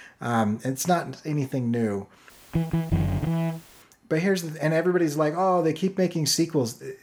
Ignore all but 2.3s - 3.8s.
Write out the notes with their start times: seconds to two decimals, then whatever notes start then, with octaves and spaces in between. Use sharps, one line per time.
2.55 E3
2.73 E3
2.91 F#1 F#2 D3 E3
3.23 D3
3.26 E3